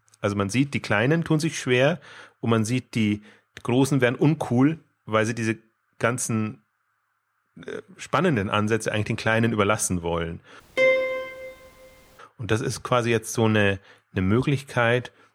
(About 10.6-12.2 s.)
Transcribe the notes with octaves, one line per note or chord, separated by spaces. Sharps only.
C5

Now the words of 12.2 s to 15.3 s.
Und das ist quasi jetzt so eine, eine Möglichkeit,